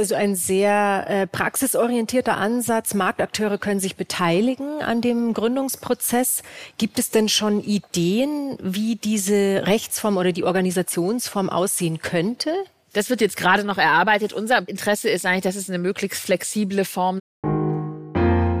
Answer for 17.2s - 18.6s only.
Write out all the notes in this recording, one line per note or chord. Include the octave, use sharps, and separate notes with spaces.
D#3 G#3 D#4 F#4
F2 F3 A#3 F4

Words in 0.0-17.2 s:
also ein sehr äh, praxisorientierter Ansatz. Marktakteure können sich beteiligen an dem Gründungsprozess. Gibt es denn schon Ideen, wie diese Rechtsform oder die Organisationsform aussehen könnte? Das wird jetzt gerade noch erarbeitet. Unser Interesse ist eigentlich, dass es eine möglichst flexible Form